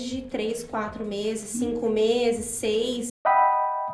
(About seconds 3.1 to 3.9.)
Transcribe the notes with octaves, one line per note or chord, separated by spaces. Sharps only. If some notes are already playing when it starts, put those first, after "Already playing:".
D#5 E5 F#5 G5 B5 D#6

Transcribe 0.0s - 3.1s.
de 3, 4 meses, 5 meses, 6